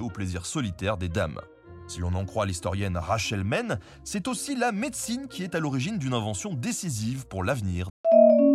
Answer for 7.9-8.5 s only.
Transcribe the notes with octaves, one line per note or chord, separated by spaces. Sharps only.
E5
A#3 D#5
D5
C#4